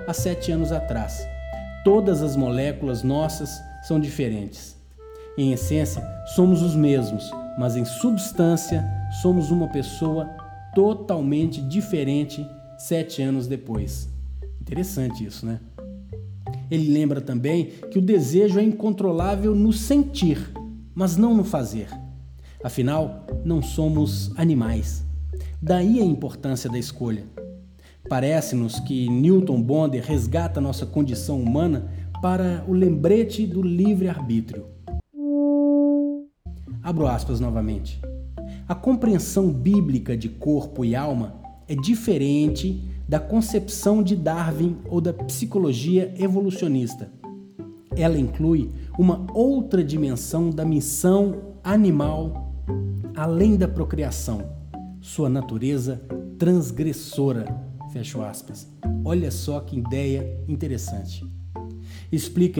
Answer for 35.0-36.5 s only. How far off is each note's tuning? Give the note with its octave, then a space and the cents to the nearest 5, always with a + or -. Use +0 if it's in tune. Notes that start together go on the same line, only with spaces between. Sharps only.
D4 -35